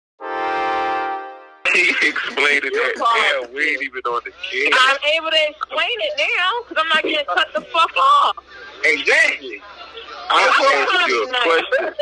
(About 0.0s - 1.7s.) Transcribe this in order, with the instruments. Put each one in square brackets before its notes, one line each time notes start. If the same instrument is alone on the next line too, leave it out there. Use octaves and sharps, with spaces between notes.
[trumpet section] D#4 F4 G4 A4 A#4 C5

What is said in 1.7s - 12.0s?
he explaining that now. We ain't even on the camera. I'm able to explain it now because I'm not getting cut the fuck off. Exactly. I I'm asked trying to you be a nice. question.